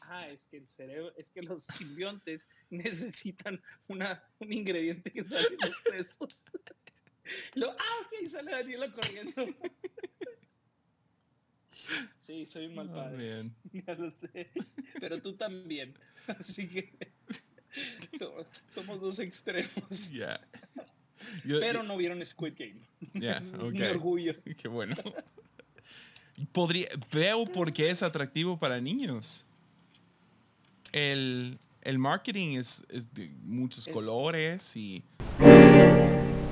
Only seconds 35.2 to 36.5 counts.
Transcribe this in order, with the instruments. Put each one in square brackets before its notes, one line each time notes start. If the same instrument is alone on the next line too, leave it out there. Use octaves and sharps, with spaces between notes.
[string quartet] C#3 F3 A#3 D4 G4